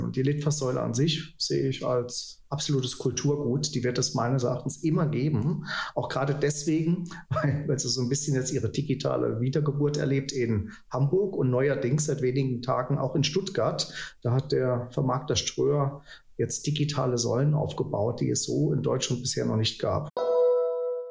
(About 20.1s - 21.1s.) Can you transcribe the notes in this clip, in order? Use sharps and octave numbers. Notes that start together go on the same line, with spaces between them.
B4 E5